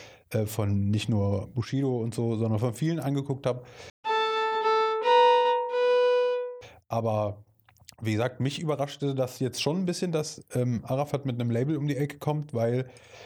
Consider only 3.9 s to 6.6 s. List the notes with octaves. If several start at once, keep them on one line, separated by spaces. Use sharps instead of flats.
A4 A5
A4
B4 A#5
B4